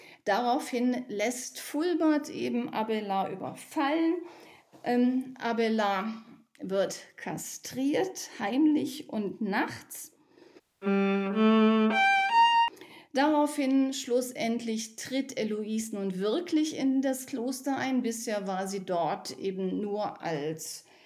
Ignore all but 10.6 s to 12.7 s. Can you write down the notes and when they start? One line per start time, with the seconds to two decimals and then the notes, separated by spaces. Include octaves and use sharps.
10.84 G3
11.34 A3
11.93 G5
12.32 A#5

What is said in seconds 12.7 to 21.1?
Daraufhin schlussendlich tritt Eloise nun wirklich in das Kloster ein. Bisher war sie dort eben nur als